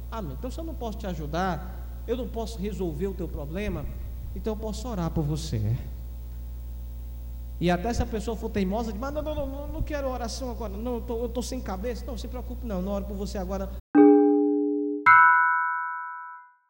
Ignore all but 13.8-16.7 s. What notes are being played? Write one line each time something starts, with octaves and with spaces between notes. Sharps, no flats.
D4 G#4
B5 E6 F#6 G6 C7 C#7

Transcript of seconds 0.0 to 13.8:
Amém. Então se eu não posso te ajudar, eu não posso resolver o teu problema, então eu posso orar por você. E até se a pessoa for teimosa, diz, mas não, não, não, não quero oração agora, não, eu estou sem cabeça, não, se preocupe não, não oro por você agora,